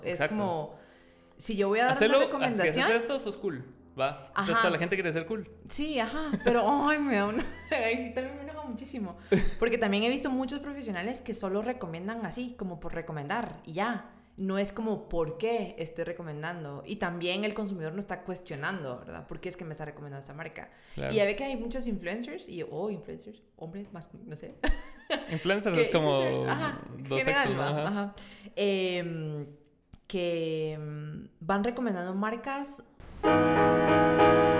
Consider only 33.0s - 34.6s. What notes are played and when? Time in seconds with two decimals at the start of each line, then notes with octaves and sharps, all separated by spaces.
33.23 G#2 E3 B3 D#4 G#4
33.56 G#2 E3 B3 D#4 G#4
33.87 G#2 E3 B3 D#4 G#4
34.19 G#2 E3 B3 D#4 G#4